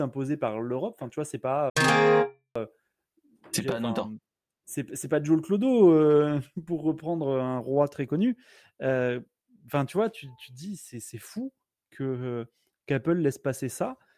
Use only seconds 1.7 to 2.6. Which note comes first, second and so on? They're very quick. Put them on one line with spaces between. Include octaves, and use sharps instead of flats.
D#3 C4 G#4 A#3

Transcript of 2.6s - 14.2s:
Euh, c'est pas anodin. C'est pas Joel Clodo, pour reprendre un roi très connu. Enfin, tu vois, tu, tu dis, c'est fou que qu'Apple laisse passer ça